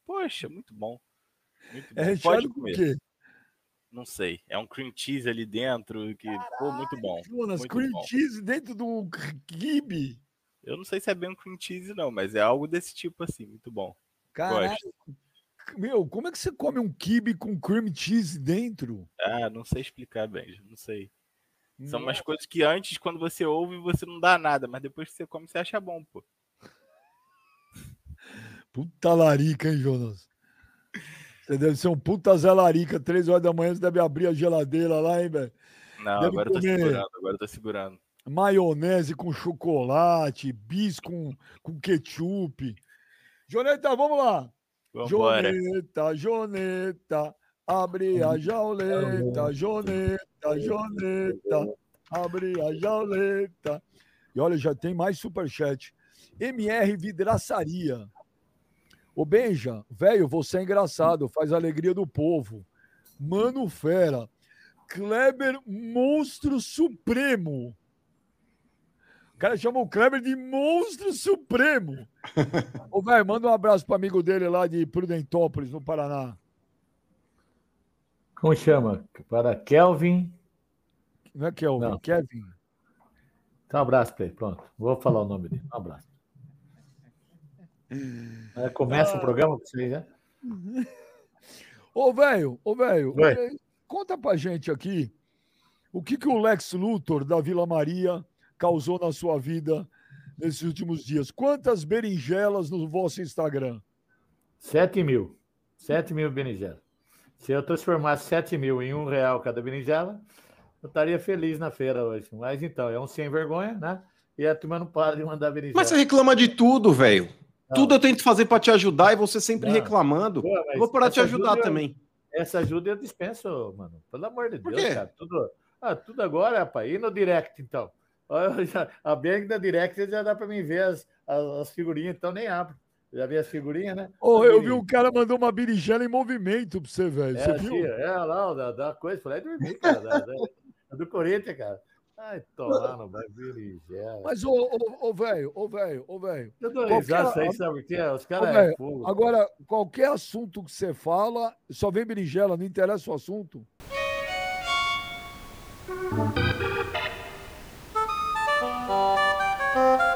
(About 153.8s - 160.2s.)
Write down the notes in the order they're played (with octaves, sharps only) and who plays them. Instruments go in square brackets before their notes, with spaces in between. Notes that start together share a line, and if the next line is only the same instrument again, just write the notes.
[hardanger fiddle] C#5 D#5
F#5
F5 C#6
[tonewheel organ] F#4
G#2 A3 D4
F2 A#2 B4 G5 D#6 G6
G4 A#4 G#5
D#5 F5 A5 B5
[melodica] A4
D#6
A5
D5
B3
G3
D5
G5
C#5
C4
F5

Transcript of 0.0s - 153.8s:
Poxa, muito bom. Muito bom. É Pode recheado com comer. quê? Não sei. É um cream cheese ali dentro que, pô, muito bom. Jonas, muito cream bom. cheese dentro do kibe. Eu não sei se é bem um cream cheese, não, mas é algo desse tipo assim, muito bom. Caralho. Meu, como é que você come um kibe com cream cheese dentro? Ah, não sei explicar, Benja, não sei. São umas coisas que antes, quando você ouve, você não dá nada, mas depois que você come, você acha bom, pô. Puta larica, hein, Jonas? Você deve ser um puta Zé Larica. Três horas da manhã você deve abrir a geladeira lá, hein, velho? Não, Deve agora eu tô segurando, agora eu tô segurando. Maionese com chocolate, bis com, com ketchup. Joneta, vamos lá. Vambora. Joneta, Joneta, abre a jauleta, Joneta, Joneta, abre a jauleta. E olha, já tem mais superchat. MR Vidraçaria. Ô Benja, velho, você é engraçado, faz a alegria do povo. Mano Fera. Kleber Monstro Supremo. O cara chamou o Kleber de Monstro Supremo. Ô, velho, manda um abraço pro amigo dele lá de Prudentópolis, no Paraná. Como chama? Para Kelvin. Não é Kelvin, Não. Kevin. Então, um abraço para ele. Pronto. Vou falar o nome dele. Um abraço. É, começa o programa com vocês, né? Ô, velho, ô, velho, conta pra gente aqui o que, que o Lex Luthor da Vila Maria causou na sua vida nesses últimos dias. Quantas berinjelas no vosso Instagram? 7 mil. 7 mil berinjela. Se eu transformasse 7 mil em um real cada berinjela, eu estaria feliz na feira hoje. Mas então, é um sem vergonha, né? E a turma não para de mandar berinjela. Mas você reclama de tudo, velho. Tudo eu tento fazer pra te ajudar e você sempre Não. reclamando. Pô, vou parar de te ajudar ajuda eu- também. Essa ajuda eu dispenso, mano. Pelo amor de Por Deus, quê? cara. Tudo, ah, tudo agora, rapaz. E no direct, então? A Berg da direct já dá para mim ver as, as, as figurinhas, então nem abro. Já vi as figurinhas, né? Ô, eu vi um cara mandou uma berinjela em movimento pra você, velho. É, Você viu? é lá, o da, da coisa. Falei, é dormir, cara. Da, da- da do Corinthians, cara. Ai, tomar no vai berinjela. Mas, ô, ô, velho, ô, velho, ô, velho. Eu qualquer- risada isso aí, sabe por quê? Os Ô, caras é fogo. Agora, qualquer assunto que você fala, só vem berinjela, não interessa o assunto.